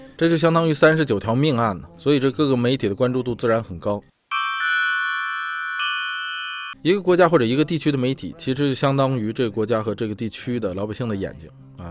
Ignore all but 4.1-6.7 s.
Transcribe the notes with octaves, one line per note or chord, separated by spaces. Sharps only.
C#6 D6 E6 G6 D7 G7
E6 F#6 A6
D6 D#7 F#7 G7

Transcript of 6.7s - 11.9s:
一个国家或者一个地区的媒体，其实就相当于这个国家和这个地区的老百姓的眼睛啊。